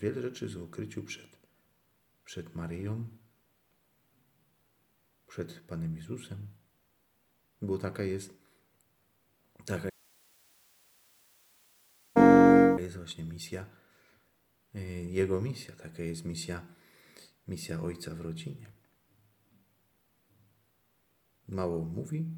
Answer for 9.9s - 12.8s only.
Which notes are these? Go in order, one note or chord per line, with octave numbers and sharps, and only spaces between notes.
F#1 A#3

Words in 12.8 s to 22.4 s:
jest właśnie misja, y, Jego misja, taka jest misja, misja Ojca w rodzinie. Mało mówi,